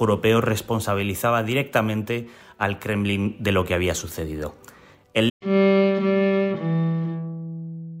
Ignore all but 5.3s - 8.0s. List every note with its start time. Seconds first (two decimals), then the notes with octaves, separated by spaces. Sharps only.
5.45 G3
6.01 G3
6.57 E3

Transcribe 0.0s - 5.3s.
Europeo responsabilizaba directamente al Kremlin de lo que había sucedido. El